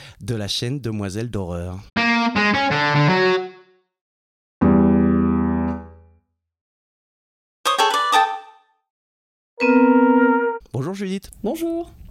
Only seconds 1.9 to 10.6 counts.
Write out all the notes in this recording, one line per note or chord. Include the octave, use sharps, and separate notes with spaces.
A#3
G#3
C#4
D3
D3
F#3
E2 G3
C5 C#5 D#6
G#4 A4 C#5 G5
B4 D5
A4 G5 A5 D#6
B3 C4 A#4 B4